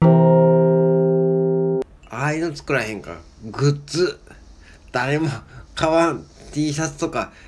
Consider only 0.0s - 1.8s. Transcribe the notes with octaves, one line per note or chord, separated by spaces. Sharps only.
C3 E3 A#4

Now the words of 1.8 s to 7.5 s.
ああいうの作らへんか。グッズ。誰も 買わん T シャツとか、